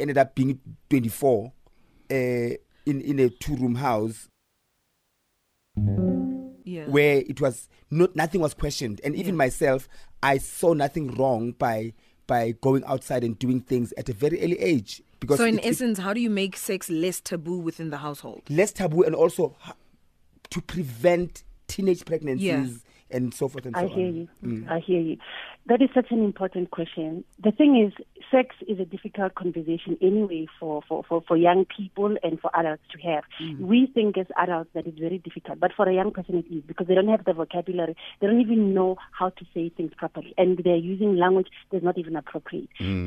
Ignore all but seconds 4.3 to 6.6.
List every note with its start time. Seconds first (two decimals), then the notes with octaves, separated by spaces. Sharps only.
5.77 G#2
5.87 G2
5.98 F#3
6.08 C4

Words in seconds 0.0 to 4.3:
ended up being 24 uh, in, in a two room house